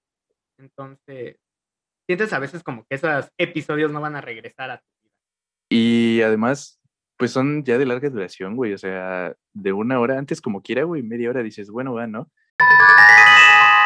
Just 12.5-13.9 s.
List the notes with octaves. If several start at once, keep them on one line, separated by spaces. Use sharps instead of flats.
B5 A6
A6
D6 F#6 G#6
A6
G#5 A#6
B6
C6 D#6 D#7
F#7
G#5 E7
C6 D#6